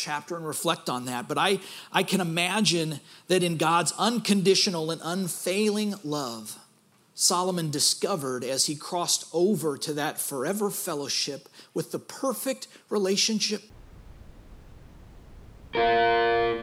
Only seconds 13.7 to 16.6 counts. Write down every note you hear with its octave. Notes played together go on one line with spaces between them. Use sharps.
F4 A#4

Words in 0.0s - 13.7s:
chapter and reflect on that. But I, I can imagine that in God's unconditional and unfailing love, Solomon discovered as he crossed over to that forever fellowship with the perfect relationship